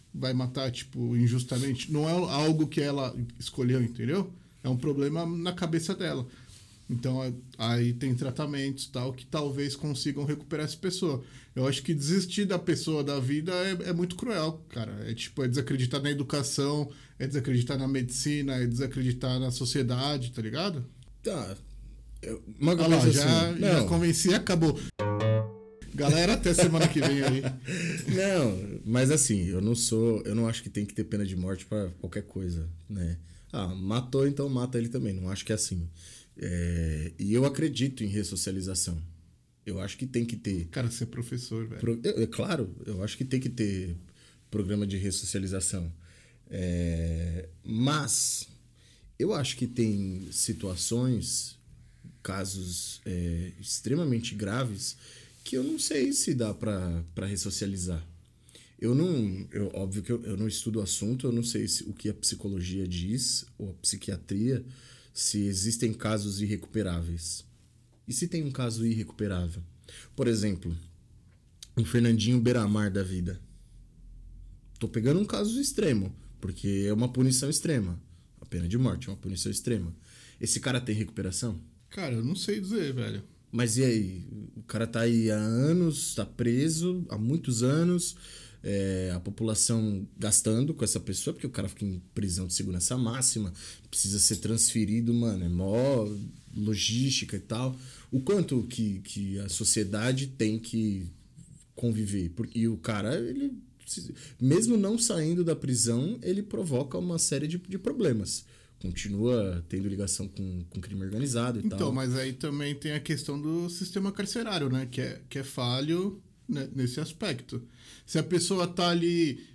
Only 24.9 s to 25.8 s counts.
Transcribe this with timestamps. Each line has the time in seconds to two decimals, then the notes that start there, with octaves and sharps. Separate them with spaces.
24.99 G#2
25.20 A2